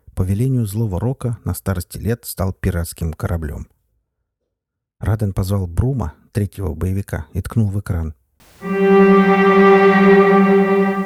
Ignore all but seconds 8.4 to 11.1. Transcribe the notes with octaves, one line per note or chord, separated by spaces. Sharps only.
F#3 G3 G4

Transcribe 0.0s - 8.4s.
по велению злого рока на старости лет стал пиратским кораблем. Раден позвал Брума, третьего боевика, и ткнул в экран.